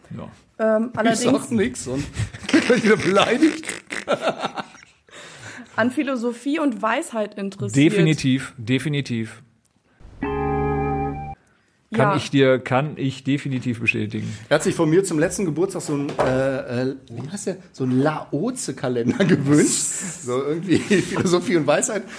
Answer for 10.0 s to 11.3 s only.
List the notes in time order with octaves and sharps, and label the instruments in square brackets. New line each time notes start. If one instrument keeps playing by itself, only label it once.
[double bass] D2 [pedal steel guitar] C#4 A5 C6 [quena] G#4 [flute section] G5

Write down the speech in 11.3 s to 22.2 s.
Kann Ja. ich dir, kann ich definitiv bestätigen. Er hat sich von mir zum letzten Geburtstag so ein, äh, äh, wie heißt der, so ein Laoze-Kalender gewünscht. So irgendwie Philosophie und Weisheit.